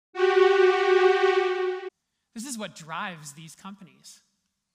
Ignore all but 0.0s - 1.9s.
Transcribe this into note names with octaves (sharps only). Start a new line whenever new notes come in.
F#4 G4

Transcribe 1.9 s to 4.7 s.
This is what drives these companies.